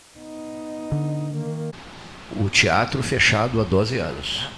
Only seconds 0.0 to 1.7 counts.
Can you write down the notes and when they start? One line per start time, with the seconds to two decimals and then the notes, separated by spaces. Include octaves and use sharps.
0.17 B3 D#4
0.92 D3
1.32 D#3 A#3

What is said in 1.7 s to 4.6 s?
O teatro fechado há 12 anos.